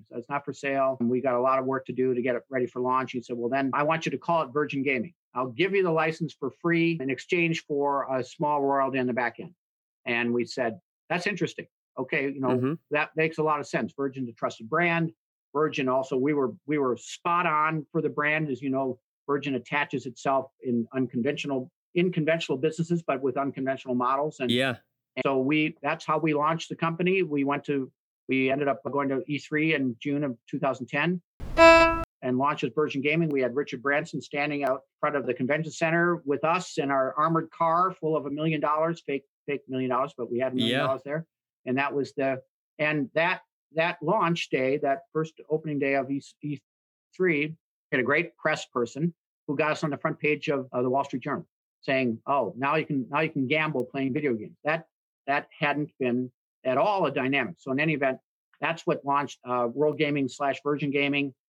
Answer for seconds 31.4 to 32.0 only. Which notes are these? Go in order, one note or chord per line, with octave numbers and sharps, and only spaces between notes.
E4